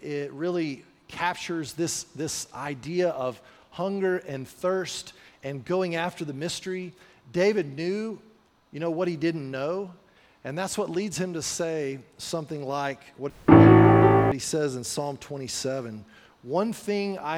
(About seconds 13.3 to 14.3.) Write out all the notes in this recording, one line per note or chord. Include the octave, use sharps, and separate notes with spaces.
A1 A2 E3 D4
F#4
G4
G4